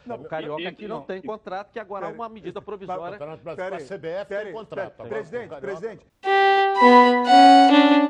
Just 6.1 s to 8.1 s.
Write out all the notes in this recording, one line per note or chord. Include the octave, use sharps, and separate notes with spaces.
G4
B3 B5
C#4 F#5
C#4 D4